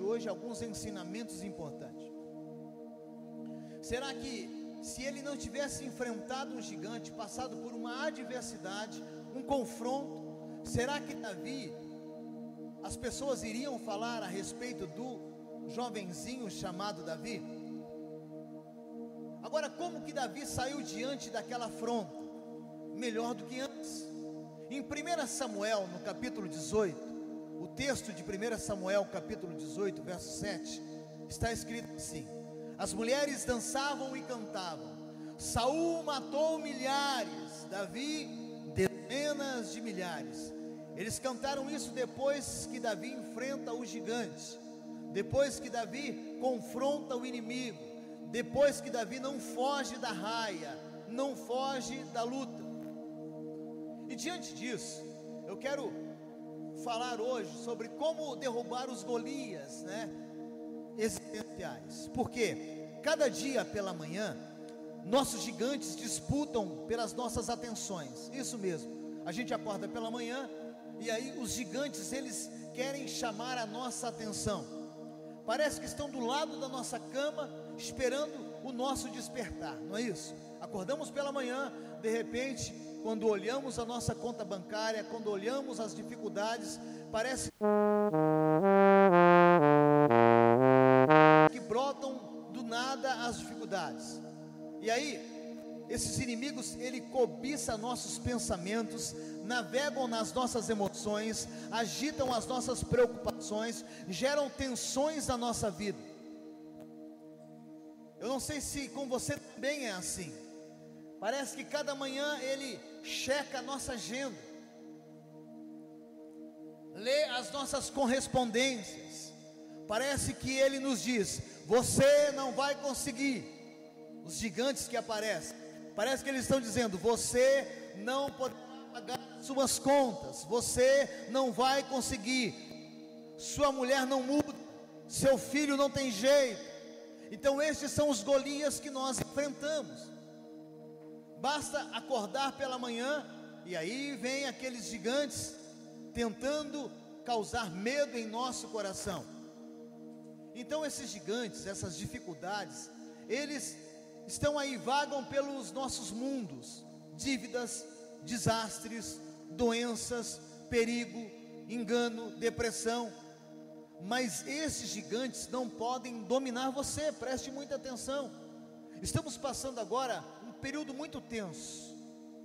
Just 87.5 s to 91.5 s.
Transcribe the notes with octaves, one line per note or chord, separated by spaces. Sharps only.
G#3
D#3
G3
F3
D3
A#2
C3
D#3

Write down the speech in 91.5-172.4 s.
que brotam do nada as dificuldades. E aí, esses inimigos, ele cobiça nossos pensamentos, navegam nas nossas emoções, agitam as nossas preocupações, geram tensões na nossa vida. Eu não sei se com você também é assim. Parece que cada manhã ele checa a nossa agenda, lê as nossas correspondências. Parece que ele nos diz: você não vai conseguir. Os gigantes que aparecem, parece que eles estão dizendo: você não pode pagar suas contas, você não vai conseguir. Sua mulher não muda, seu filho não tem jeito então, estes são os Golias que nós enfrentamos. Basta acordar pela manhã e aí vem aqueles gigantes tentando causar medo em nosso coração. Então, esses gigantes, essas dificuldades, eles estão aí, vagam pelos nossos mundos: dívidas, desastres, doenças, perigo, engano, depressão mas esses gigantes não podem dominar você, preste muita atenção. Estamos passando agora um período muito tenso.